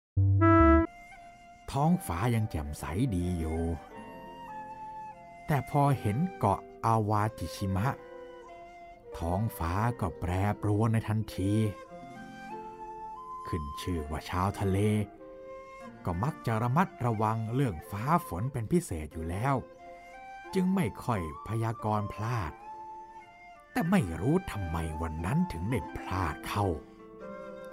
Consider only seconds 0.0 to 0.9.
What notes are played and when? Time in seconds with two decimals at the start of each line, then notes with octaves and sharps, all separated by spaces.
0.17 G2
0.41 E4
0.60 D2